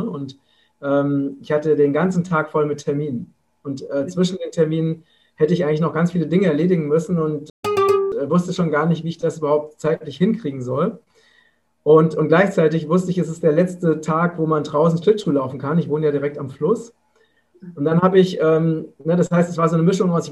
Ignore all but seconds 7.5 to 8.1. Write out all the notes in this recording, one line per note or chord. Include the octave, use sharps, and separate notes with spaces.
G#4
G4
G#4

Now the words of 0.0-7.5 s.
und ähm, ich hatte den ganzen Tag voll mit Terminen. Und äh, zwischen den Terminen hätte ich eigentlich noch ganz viele Dinge erledigen müssen und